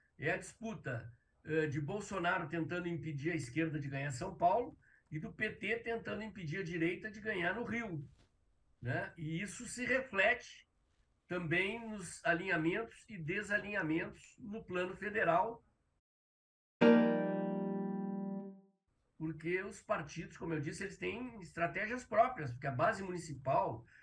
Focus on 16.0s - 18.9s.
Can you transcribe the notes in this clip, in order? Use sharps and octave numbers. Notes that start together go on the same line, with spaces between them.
F3 G3 A#3 D#4 G4 A#4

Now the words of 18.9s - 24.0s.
porque os partidos, como eu disse, eles têm estratégias próprias, porque a base municipal